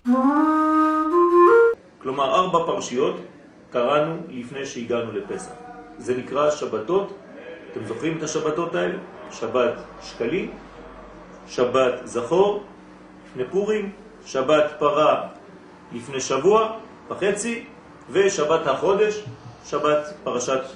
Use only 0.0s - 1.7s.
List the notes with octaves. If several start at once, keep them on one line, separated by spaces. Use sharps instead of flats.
B3
C4
C#4
D4
D#4
F4
F4
A#4